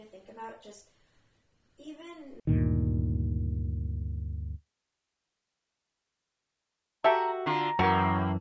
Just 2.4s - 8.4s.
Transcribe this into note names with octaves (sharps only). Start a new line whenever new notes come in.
D2 G2 A#2 D#3
F#4 G4 A4 E5 A#5
D3 D4 F4 A#5
F#2 A2 E3 A#3 F#4 A#4